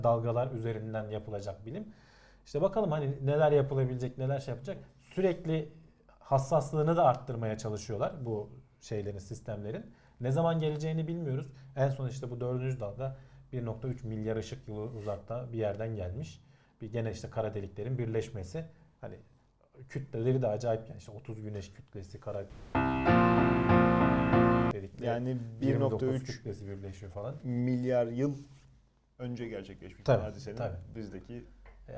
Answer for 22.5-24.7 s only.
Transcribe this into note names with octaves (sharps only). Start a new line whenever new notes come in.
C2
A#2 F3 C4 F4
C2
A#2 F3 C4 F4
C2
A#2 F3 C4 F4